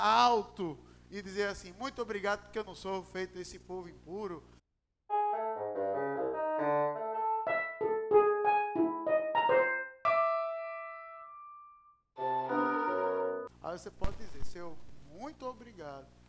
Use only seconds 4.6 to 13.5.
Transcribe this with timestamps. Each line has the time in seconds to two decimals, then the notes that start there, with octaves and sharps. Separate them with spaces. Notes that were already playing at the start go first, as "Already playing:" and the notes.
5.10 G#4
5.33 A3
5.55 G#2
5.74 G2
5.93 C#3
6.15 C2
6.33 D#4
6.58 D3
6.95 A3
7.13 A4
7.47 E5
7.81 A4
8.11 G#4
8.45 G#5
8.76 E4
9.07 D#5
9.35 A#5
9.49 C5
10.05 E5 D6
12.18 C3 A5
12.49 B3 D4 A#4
12.87 F#2 C#5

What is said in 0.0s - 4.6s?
alto e dizer assim, muito obrigado porque eu não sou feito desse povo impuro,